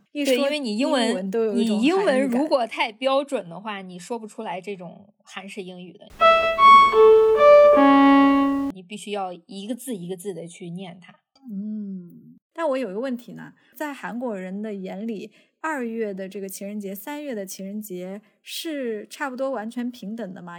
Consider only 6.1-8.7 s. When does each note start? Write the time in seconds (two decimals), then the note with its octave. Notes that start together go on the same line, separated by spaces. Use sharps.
6.21 E5
6.60 C#6
6.95 A4
7.37 D5
7.75 C#4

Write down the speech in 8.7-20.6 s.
你必须要一个字一个字的去念它。嗯，但我有一个问题呢，在韩国人的眼里，二月的这个情人节，三月的情人节。是差不多完全平等的嘛？